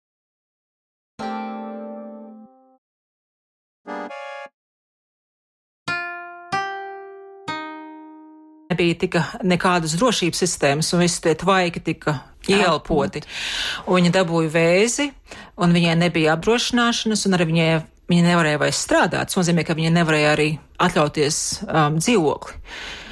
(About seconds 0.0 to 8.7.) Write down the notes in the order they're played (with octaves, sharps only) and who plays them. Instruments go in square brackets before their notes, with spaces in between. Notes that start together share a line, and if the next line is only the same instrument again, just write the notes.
[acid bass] A3 [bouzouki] A#3 D4 A4 [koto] C4 G4
[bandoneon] G3 A#3 B3 D4 G#4
C#5 D5 F5 G#5
[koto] F4
G4
D#4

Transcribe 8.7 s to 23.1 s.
nebija tika nekādas drošības sistēmas, un visi tie tvaiki tika ielpoti. Un viņa dabūja vēzi, un viņai nebija apdrošināšanas, un arī viņai viņa nevarēja vairs strādāt. Tas nozīmē, ka viņa nevarēja arī atļauties um, dzīvokli.